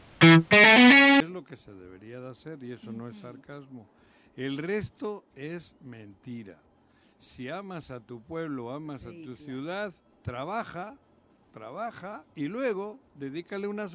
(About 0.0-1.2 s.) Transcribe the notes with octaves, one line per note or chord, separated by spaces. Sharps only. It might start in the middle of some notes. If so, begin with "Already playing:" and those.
E3
G#3
A3
B3
C#4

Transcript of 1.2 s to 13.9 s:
es lo que se debería de hacer y eso no es sarcasmo. El resto es mentira. Si amas a tu pueblo, amas Sí, a tu claro. ciudad, trabaja, trabaja y luego dedícale unas